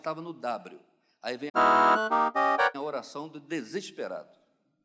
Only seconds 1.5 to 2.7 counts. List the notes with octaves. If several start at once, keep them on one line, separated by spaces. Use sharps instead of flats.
G#3 B3 D#4 E4 F#4 F6
A3 F#6
A#3 D#4 G4
C#4 G4 D#5
A#4 B4 C#5 D5 F#5 G5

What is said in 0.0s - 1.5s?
estava no W. Aí vem